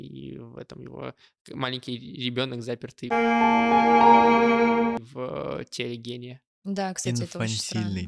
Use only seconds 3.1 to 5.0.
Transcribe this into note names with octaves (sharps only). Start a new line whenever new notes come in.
A#3 G#5
A5
G#5
A#5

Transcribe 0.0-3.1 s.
и в этом его маленький ребенок запертый